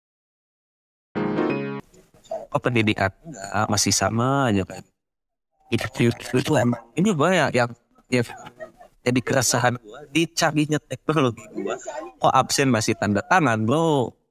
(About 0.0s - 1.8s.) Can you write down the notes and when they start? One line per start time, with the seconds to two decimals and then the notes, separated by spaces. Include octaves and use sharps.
1.15 B1 D#3 F3 G#3 A#3
1.36 A#3 C4 D#4 F4 F#4 A4
1.50 C#3 G#3 D#7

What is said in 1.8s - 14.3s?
Oh pendidikan masih sama aja kan. Itu, itu, itu emang ini ya yang ya, jadi keresahan gue dicarinya teknologi gue kok absen masih tanda tangan bro?